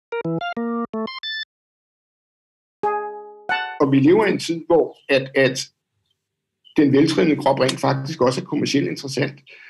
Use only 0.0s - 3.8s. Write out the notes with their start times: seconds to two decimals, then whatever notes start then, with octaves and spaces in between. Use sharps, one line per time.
0.12 A#4
0.25 E3
0.41 F5
0.57 A#3
0.94 A3
1.07 C6
1.23 A6
2.83 G#4
3.49 F#5 A5